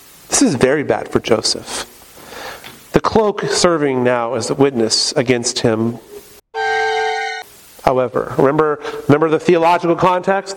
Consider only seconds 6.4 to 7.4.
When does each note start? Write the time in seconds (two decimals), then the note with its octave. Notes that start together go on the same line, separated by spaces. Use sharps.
6.55 A4 F#5 G5 A#6 C7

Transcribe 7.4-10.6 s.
However, remember, remember the theological context?